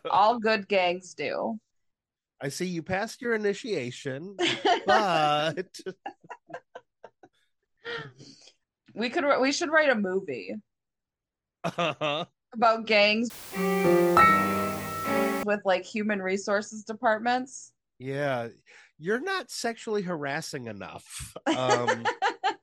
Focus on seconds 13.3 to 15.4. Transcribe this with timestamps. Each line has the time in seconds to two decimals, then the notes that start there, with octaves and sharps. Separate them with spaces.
13.53 F#3 G4
13.84 F3
14.17 E2 G2 D#3 E6 A#6 C#7
15.04 G3 A3 C#4